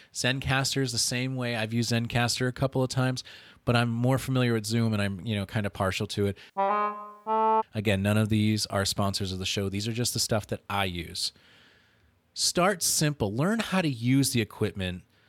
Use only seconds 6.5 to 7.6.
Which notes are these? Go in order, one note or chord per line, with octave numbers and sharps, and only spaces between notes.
G3
G#3
A3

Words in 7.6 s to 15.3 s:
Again, none of these are sponsors of the show. These are just the stuff that I use. Start simple. Learn how to use the equipment.